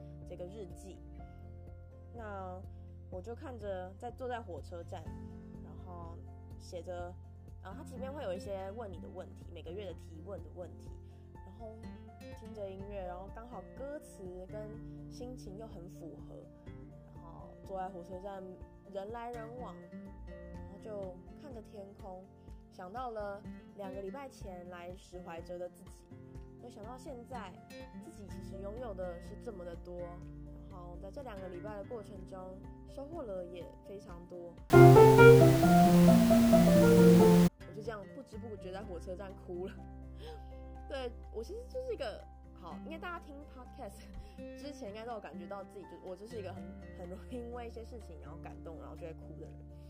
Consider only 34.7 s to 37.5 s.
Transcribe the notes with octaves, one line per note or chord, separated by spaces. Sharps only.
C3 F4
C3 A4
C3 A#4
E3 E5
F3 F5
F3
A#2 E5
A#2 E5
F3 E5
D5
A2
A#4
F3 A#4
F3 A4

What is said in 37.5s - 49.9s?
我就这样不知不觉在火车站哭了。对，我其实就是一个。好，应该大家听 podcast 之前应该都有感觉到自己就我就是一个很很容易因为一些事情然后感动然后就会哭的人，